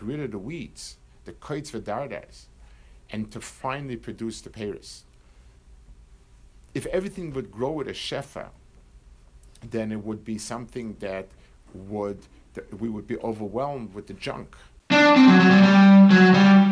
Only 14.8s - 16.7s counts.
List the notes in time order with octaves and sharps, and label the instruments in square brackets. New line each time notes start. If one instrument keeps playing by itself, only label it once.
[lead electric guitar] D4
C4
F#3
F#3
G3
G3
F#3
G3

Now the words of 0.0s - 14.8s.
rid of the weeds, the koitz v'dardas, and to finally produce the paris. If everything would grow with a shefa, then it would be something that would that we would be overwhelmed with the junk